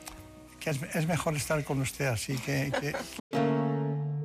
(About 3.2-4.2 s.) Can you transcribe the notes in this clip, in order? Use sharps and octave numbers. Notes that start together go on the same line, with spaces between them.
D3 A3 A#3 C#4